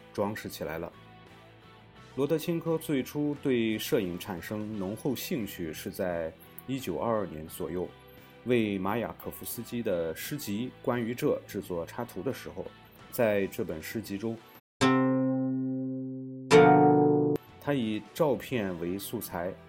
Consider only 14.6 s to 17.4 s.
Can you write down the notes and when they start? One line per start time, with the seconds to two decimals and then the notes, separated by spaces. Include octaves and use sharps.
14.81 C3 C4
16.51 B2 D3 F3 A#3 F#5